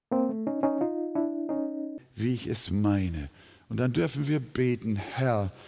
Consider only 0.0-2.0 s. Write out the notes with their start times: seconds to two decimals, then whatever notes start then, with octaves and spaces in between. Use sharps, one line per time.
0.12 A#3 C4
0.29 A3
0.47 C#4 D#4
0.63 C#4 D#4
0.81 D#4 F4
1.15 D4 E4
1.49 C#4 D#4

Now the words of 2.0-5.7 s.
wie ich es meine. Und dann dürfen wir beten, Herr,